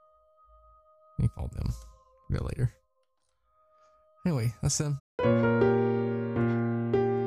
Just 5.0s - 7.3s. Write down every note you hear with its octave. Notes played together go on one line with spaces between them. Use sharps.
B4
A#2 C#5
A#4
G4
A#2
G4